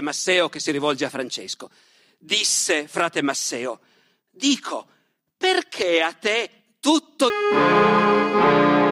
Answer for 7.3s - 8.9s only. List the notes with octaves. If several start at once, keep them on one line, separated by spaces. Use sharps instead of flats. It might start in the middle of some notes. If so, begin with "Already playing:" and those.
Already playing: G#4
D3 F3 G#3
D3 F3 G#3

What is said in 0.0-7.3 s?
Masseo che si rivolge a Francesco. Disse frate Masseo, dico, perché a te tutto